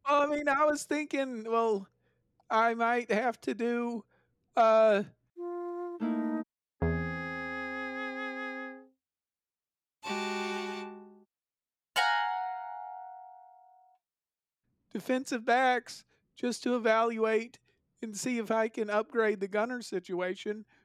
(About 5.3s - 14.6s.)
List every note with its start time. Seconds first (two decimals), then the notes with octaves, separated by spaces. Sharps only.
5.37 F4
6.00 A3 A#3 D#4 E4
6.82 E2 C4 G#4
10.03 G#3 F#4 G4 A5
11.96 F5 F#5 G#5 A#5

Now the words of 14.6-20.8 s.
defensive backs just to evaluate and see if I can upgrade the gunner situation